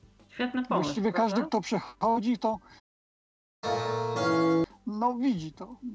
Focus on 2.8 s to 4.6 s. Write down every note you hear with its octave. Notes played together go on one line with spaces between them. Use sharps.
A#2 A3
E3 C#4 F5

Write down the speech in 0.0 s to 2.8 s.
Świetny pomysł. Właściwie prawda? każdy, kto przechodzi, to